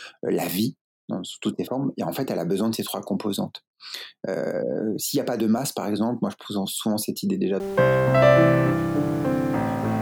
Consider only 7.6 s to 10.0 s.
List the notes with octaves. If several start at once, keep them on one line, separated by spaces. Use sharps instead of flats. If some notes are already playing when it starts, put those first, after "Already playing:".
Already playing: G3
C2 C5
C3
E5
D5
E3
G2
D3
C4
A1
A2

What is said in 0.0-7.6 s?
euh, la vie, sous toutes les formes. Et en fait, elle a besoin de ces trois composantes. Euh, S'il n'y a pas de masse, par exemple, moi je pose souvent cette idée déjà